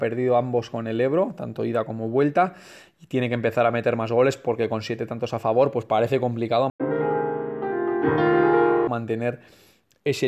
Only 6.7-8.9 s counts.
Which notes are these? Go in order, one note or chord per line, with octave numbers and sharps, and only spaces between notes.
D2 C3 D#3 C5
A#4
G#4
G4
G4
F4
G4
F1 D#2 D#3 G4
F4
G4
G#4
A#4